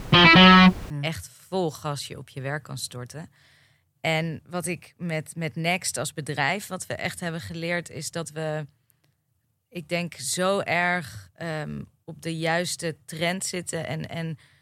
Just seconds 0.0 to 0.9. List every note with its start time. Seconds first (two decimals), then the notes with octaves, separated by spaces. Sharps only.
0.14 F3
0.25 E4
0.36 F#3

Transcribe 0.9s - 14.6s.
Ja. echt vol gas je op je werk kan storten. En wat ik met, met Next als bedrijf, wat we echt hebben geleerd, is dat we, ik denk, zo erg ehm, op de juiste trend zitten. En, en